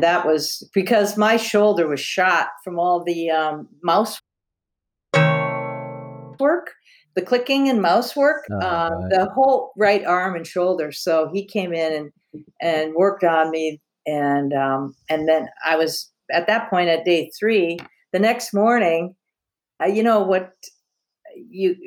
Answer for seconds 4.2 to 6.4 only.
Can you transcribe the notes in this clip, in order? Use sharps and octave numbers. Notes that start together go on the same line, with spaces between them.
C3 D#3 A3 A#4 C#5